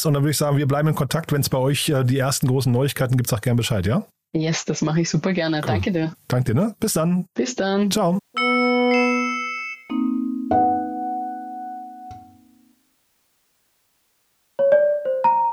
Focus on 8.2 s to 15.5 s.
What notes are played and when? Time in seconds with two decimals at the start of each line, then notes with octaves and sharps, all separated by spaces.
8.37 B3 E6 C#7
8.91 C7 E7
9.90 A#3 C4 D#4
10.51 D#4 B4 F#5
14.59 C#5
14.72 D5
15.05 C5
15.24 A#5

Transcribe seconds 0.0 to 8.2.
Und dann würde ich sagen, wir bleiben in Kontakt. Wenn es bei euch äh, die ersten großen Neuigkeiten gibt, sag gerne Bescheid, ja? Yes, das mache ich super gerne. Cool. Danke dir. Danke dir, ne? Bis dann. Bis dann. Ciao.